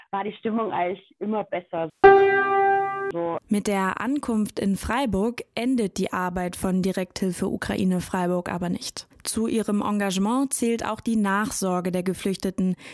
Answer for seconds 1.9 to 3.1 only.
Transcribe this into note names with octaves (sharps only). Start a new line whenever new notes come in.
G4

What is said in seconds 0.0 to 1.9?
war die Stimmung eigentlich immer besser.